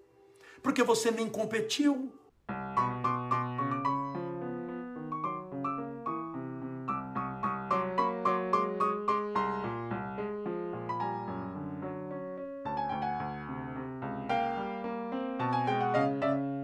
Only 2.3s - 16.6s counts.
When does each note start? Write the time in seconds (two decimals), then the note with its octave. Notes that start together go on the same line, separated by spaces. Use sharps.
2.49 C2
2.77 B2 B5 C#6
3.04 B2 C6 D6
3.31 B2 C6 D6
3.58 C#3 C#6
3.71 D6
3.85 C#3 B5 C#6
4.15 F3
4.41 B3
4.68 B3
4.96 D#3
5.12 C#6
5.24 F#3 C6 D6
5.52 C#3
5.64 D6 E6
5.78 A#3
6.06 E3 C#6 D#6
6.34 C3
6.61 C3
6.88 C2 D6 E6
7.15 C2 C#6 D#6
7.43 C2 C#6 D#6
7.71 F#3 C6 D6
7.98 A#3 B5 C#6
8.25 F#3 C6 D6
8.53 G#3 C6 D6
8.80 G#3 C#6 D#6
9.08 G#3 C6 D6
9.35 C2 A#5 C6
9.64 A#2
9.91 C2
10.18 G#3
10.46 F3
10.73 A#2
10.89 B5
11.00 G3 G#5 A#5
11.27 F#2
11.55 D3
11.82 F#3
12.11 C#4
12.37 C#4
12.65 D2 A5
12.77 G#5
12.89 D2 G5
13.02 F#5 G#5
13.20 D2
13.48 C3
13.75 C3
14.02 C#2
14.29 A#3 F5 G5
14.57 G3
14.84 A#3
15.12 C4
15.39 B2 A5
15.53 G#5
15.67 G#3 G5
15.80 F#5
15.94 C#3 D#5 F5
16.22 C#3 D5 E5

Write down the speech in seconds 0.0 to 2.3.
Porque você nem competiu,